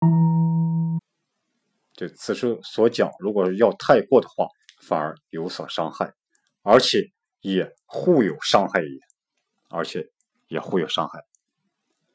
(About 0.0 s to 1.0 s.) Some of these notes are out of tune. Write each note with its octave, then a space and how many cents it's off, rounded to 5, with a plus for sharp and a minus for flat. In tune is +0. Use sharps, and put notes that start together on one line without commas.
E3 +0 A#5 +0